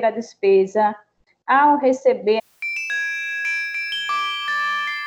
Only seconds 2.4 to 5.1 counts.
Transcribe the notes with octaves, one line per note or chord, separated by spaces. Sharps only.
D7
E7
G#6
D7
D7
G7
D6
A6
C7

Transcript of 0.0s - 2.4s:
a despesa, ao receber